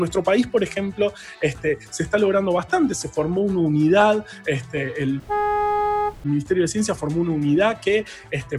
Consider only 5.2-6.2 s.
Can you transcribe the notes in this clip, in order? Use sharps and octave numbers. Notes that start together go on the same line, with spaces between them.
G#4 G#5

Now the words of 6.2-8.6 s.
Ministerio de Ciencia formó una unidad que este,